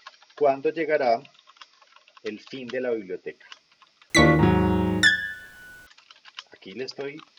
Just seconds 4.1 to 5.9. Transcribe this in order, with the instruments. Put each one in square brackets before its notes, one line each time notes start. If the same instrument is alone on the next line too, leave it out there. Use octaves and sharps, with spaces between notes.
[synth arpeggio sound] D#2 C#6 B6 [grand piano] E3 D4 F4
[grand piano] G#2 F#3
[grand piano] F#6 [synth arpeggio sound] G#6 A6